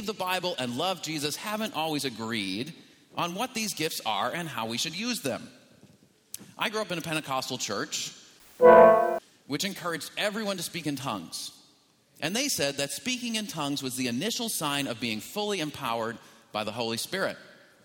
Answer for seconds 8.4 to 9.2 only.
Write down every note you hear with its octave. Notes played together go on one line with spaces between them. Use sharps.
A#2 F3 A3 B4